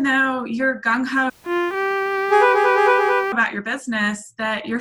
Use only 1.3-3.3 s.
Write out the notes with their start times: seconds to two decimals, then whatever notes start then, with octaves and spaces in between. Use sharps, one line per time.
1.46 F4
1.74 G4
2.31 G#4
2.42 B4
2.54 G#4
2.64 B4
2.75 G#4
2.87 B4
2.98 G#4
3.08 B4